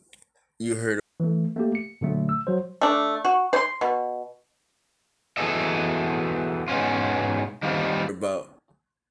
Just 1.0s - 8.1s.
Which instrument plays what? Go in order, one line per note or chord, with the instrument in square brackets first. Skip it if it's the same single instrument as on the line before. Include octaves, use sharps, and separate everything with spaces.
[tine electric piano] E3 A3
A3 A#3 G4
C#7
A#2 D3 F#3 A3
E6
F#3 C5
[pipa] A3 D4
F#4
C5 C6
B2
[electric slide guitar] B2 E3 G#4 A4 D#5 E5
G#2 B2 B3 C#4 F4
D#3 G3 C4 F4